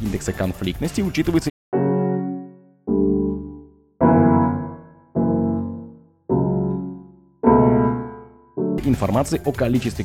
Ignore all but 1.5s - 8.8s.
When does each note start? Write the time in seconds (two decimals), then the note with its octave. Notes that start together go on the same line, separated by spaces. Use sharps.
1.73 C#3 F#3 C#4 F#4
2.87 D2 D3 G3
4.01 G1 F#2 E3
5.15 F#1 F#2 E3
6.29 C#2 C#3 F#3
7.43 C#2 B2 A3
8.57 D3 F#3 A3